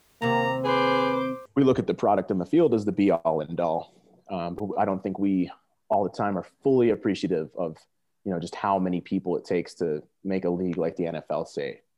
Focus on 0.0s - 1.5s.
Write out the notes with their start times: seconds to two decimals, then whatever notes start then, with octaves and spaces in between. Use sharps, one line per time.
0.22 D#2 C3 A#3 A#5
0.65 G#4 B4 C5 D6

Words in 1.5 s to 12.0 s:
We look at the product on the field as the be all and all. Um, I don't think we all the time are fully appreciative of you know just how many people it takes to make a league like the NFL say